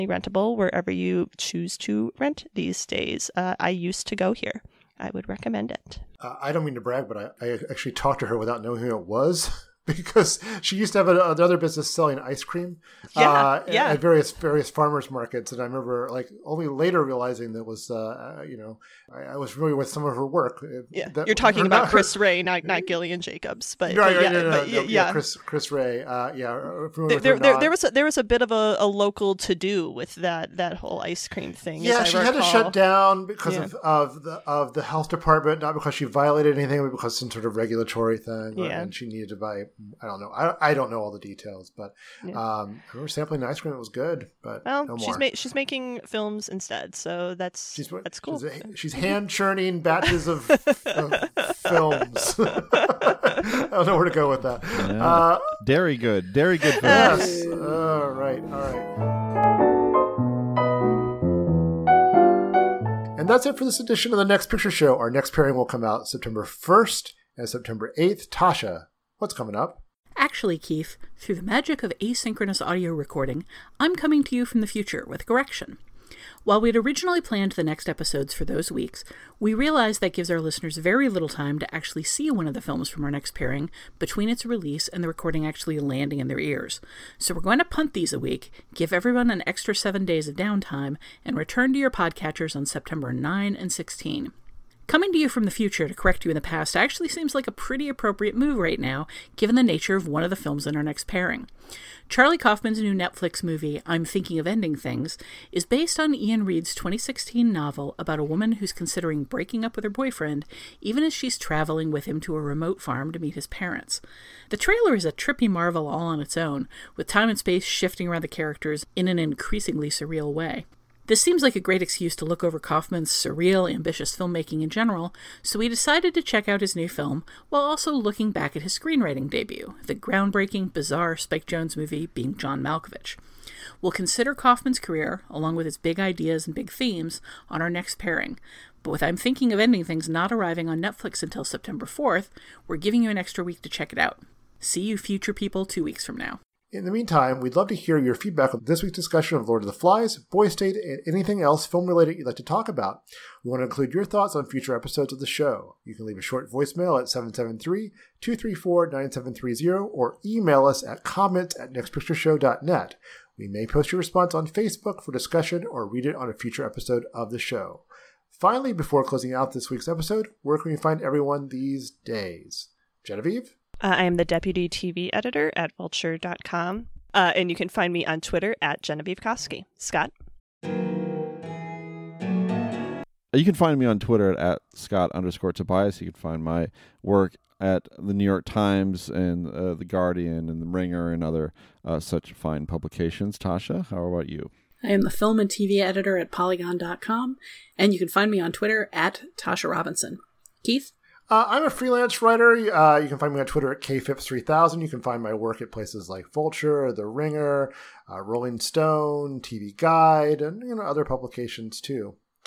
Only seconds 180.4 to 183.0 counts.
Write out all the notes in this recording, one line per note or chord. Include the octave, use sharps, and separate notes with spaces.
D#3 E3 F#3 A#3
E3 G#4
G2 A#2 F#3 A3 D5
A2 A#3 D#5 E5 A5
D2 C#4 E4 F#4